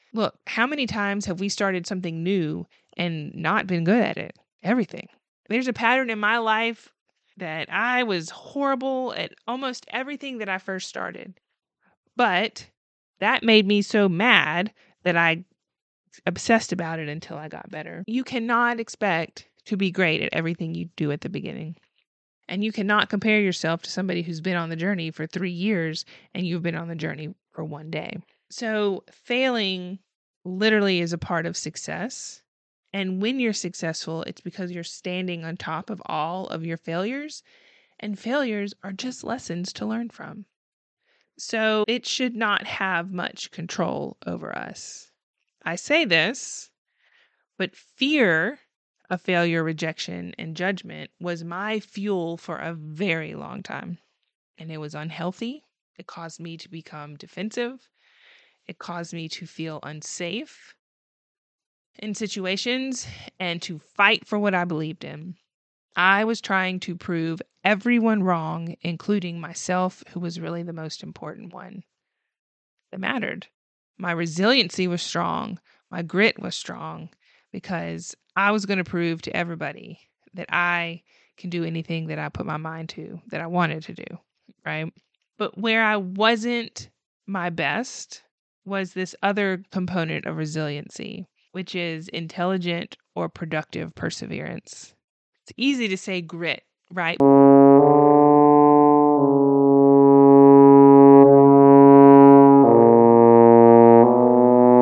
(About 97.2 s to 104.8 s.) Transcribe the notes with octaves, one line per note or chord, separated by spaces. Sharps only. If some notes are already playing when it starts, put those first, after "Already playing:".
Already playing: C#3
D3
C#3
C#3
A#2
B2